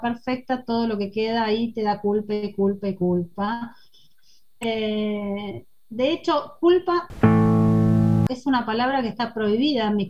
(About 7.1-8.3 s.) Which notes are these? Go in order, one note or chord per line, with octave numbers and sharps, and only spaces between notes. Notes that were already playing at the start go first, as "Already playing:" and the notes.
A2 E3 A3